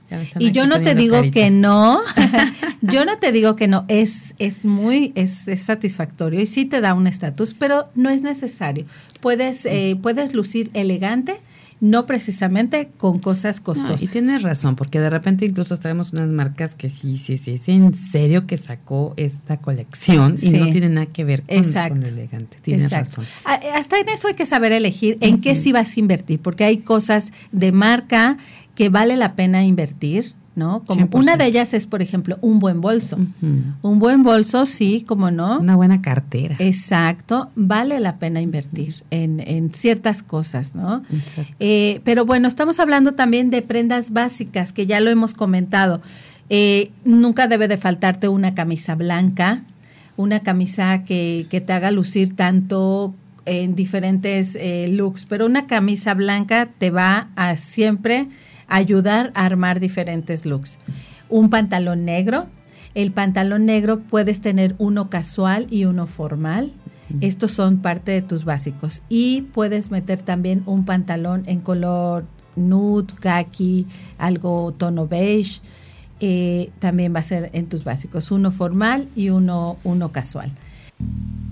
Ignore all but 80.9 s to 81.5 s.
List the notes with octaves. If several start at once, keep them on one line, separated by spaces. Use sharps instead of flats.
D#1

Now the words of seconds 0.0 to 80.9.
Y yo no te digo que no, yo no te digo que no, es, es muy, es, satisfactorio y sí te da un estatus, pero no es necesario. Puedes, eh, puedes lucir elegante, no precisamente con cosas costosas. y tienes razón, porque de repente incluso sabemos unas marcas que sí, sí, sí, es en serio que sacó esta colección y no tiene nada que ver con, lo elegante. Tienes razón. Hasta en eso hay que saber elegir en qué sí vas a invertir, porque hay cosas de marca que vale la pena invertir, ¿no? Como una de ellas es, por ejemplo, un buen bolso. Un buen bolso, sí, como no. Una buena cartera. Exacto, vale la pena invertir en, ciertas cosas, ¿no? Eh, pero bueno, estamos hablando también de prendas básicas, que ya lo hemos comentado. Eh, nunca debe de faltarte una camisa blanca, una camisa que, que te haga lucir tanto en diferentes eh, looks, pero una camisa blanca te va a siempre ayudar a armar diferentes looks. Un pantalón negro. El pantalón negro puedes tener uno casual y uno formal. Estos son parte de tus básicos. Y puedes meter también un pantalón en color nude, khaki, algo tono beige. Eh, también va a ser en tus básicos. Uno formal y uno, uno casual.